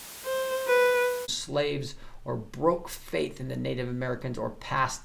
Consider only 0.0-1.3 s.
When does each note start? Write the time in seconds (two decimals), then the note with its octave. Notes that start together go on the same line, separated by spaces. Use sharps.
0.25 C5
0.67 B4